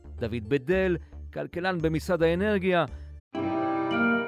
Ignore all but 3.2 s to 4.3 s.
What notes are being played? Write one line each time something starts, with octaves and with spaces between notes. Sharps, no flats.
C3 G3 D#4 E4 G5
A#3 F6 D7 F#7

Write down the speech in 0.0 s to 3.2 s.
דוד בדל, כלכלן במשרד האנרגיה,